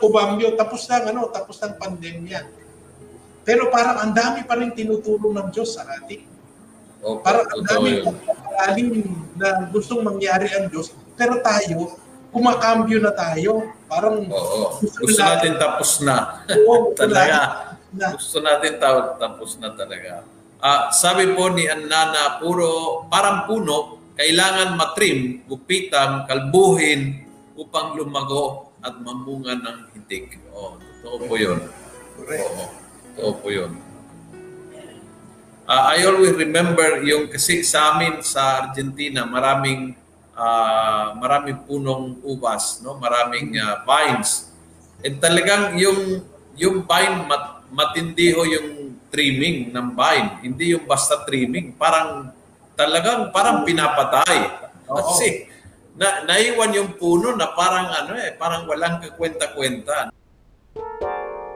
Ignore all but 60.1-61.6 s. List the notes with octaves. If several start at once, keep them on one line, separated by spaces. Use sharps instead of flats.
A4 A#4
F#4 G#4 A#4 C5 D5